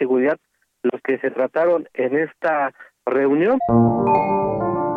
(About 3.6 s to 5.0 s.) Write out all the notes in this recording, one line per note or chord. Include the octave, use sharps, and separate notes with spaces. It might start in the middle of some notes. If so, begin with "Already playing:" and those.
Already playing: F5
A#2
D4
G3
A5
D4 G5
G3
A2
F4
D4